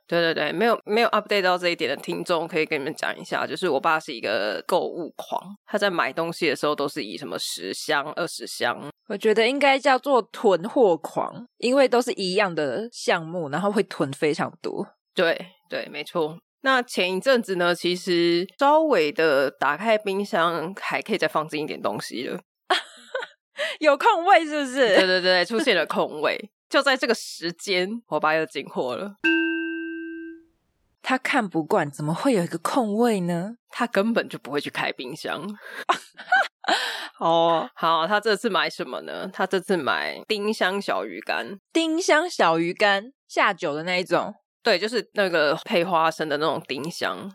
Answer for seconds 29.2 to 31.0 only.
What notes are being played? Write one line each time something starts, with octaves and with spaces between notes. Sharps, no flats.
E4 G6 E7 F7